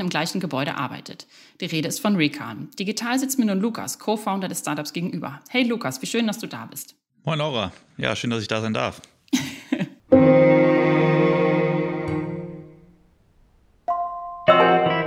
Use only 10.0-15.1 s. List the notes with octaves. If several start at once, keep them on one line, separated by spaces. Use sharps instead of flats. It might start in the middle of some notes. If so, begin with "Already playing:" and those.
D#3 F3 C4
F5 C6
F3 C4 F#4 C#5 D#5 C6 E6
G4 A#4 C5 F#5 G#5 G6
E3 E4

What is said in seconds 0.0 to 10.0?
im gleichen Gebäude arbeitet. Die Rede ist von Recon. Digital sitzt mir nun Lukas, Co-Founder des Startups gegenüber. Hey Lukas, wie schön, dass du da bist. Moin Laura, ja, schön, dass ich da sein darf.